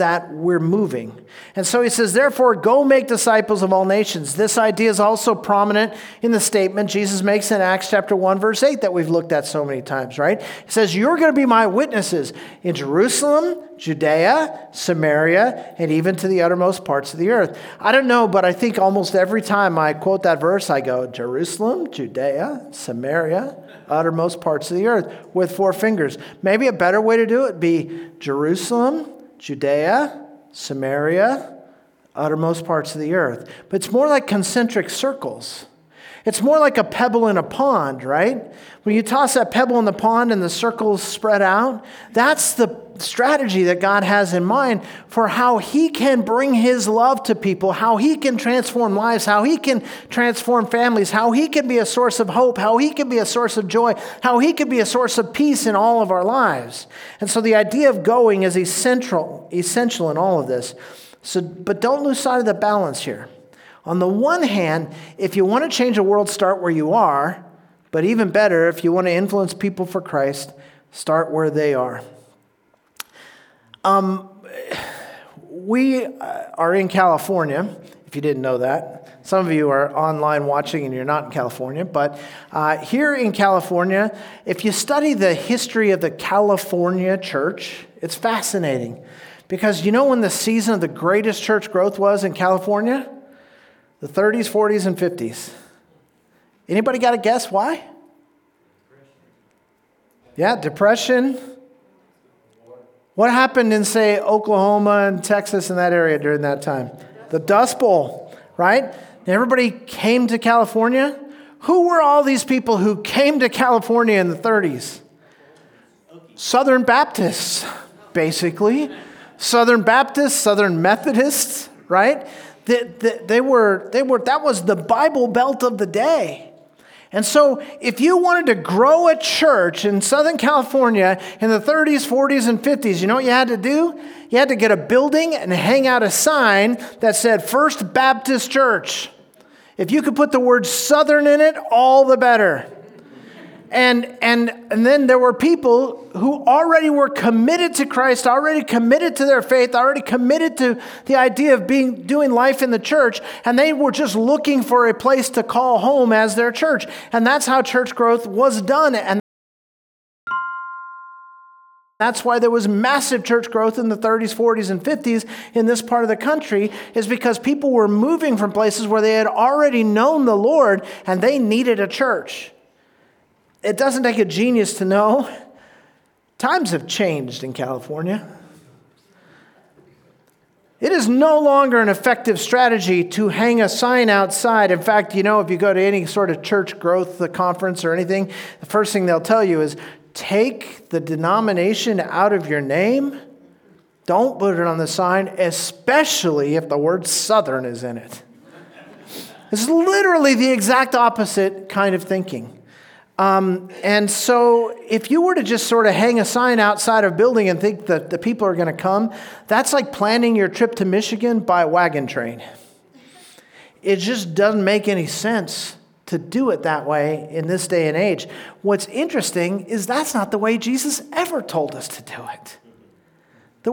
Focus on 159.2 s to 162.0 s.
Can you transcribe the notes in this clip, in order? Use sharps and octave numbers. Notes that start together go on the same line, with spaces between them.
C6 F6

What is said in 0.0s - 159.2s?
that we're moving. And so he says, therefore, go make disciples of all nations. This idea is also prominent in the statement Jesus makes in Acts chapter 1, verse 8, that we've looked at so many times, right? He says, You're going to be my witnesses in Jerusalem, Judea, Samaria, and even to the uttermost parts of the earth. I don't know, but I think almost every time I quote that verse, I go, Jerusalem, Judea, Samaria, uttermost parts of the earth with four fingers. Maybe a better way to do it be Jerusalem, Judea, Samaria, uttermost parts of the earth. But it's more like concentric circles. It's more like a pebble in a pond, right? When you toss that pebble in the pond and the circles spread out, that's the strategy that God has in mind for how He can bring His love to people, how He can transform lives, how He can transform families, how He can be a source of hope, how He can be a source of joy, how He can be a source of peace in all of our lives. And so the idea of going is essential, essential in all of this. So, but don't lose sight of the balance here. On the one hand, if you want to change the world, start where you are. But even better, if you want to influence people for Christ, start where they are. Um, we uh, are in California, if you didn't know that. Some of you are online watching and you're not in California. But uh, here in California, if you study the history of the California church, it's fascinating. Because you know when the season of the greatest church growth was in California? The 30s, 40s, and 50s. Anybody got a guess why? Yeah, depression. What happened in, say, Oklahoma and Texas and that area during that time? The Dust Bowl, right? Everybody came to California. Who were all these people who came to California in the 30s? Southern Baptists, basically. Southern Baptists, Southern Methodists, right? They, they, were, they were, that was the Bible belt of the day. And so, if you wanted to grow a church in Southern California in the 30s, 40s, and 50s, you know what you had to do? You had to get a building and hang out a sign that said First Baptist Church. If you could put the word Southern in it, all the better. And, and, and then there were people who already were committed to Christ, already committed to their faith, already committed to the idea of being, doing life in the church, and they were just looking for a place to call home as their church. And that's how church growth was done. And